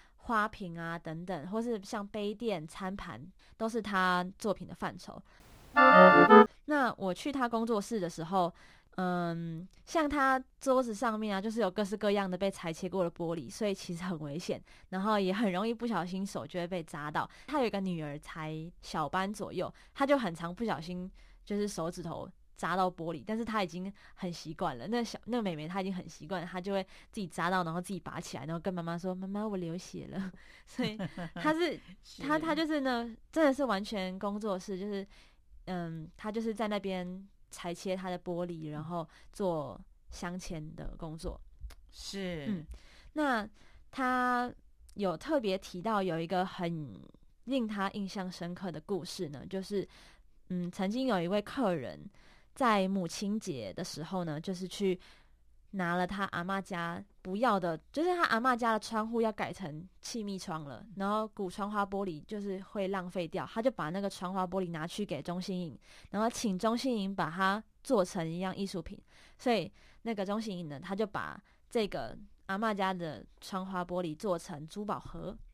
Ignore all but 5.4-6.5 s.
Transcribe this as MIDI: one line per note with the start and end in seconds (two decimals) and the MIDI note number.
5.77 5.89 60
5.77 6.26 62
5.77 6.26 77
5.77 6.26 81
5.92 6.07 54
5.92 6.07 75
6.09 6.23 41
6.09 6.23 50
6.09 6.23 53
6.29 6.39 57
6.29 6.42 59
6.29 6.39 68
6.29 6.42 69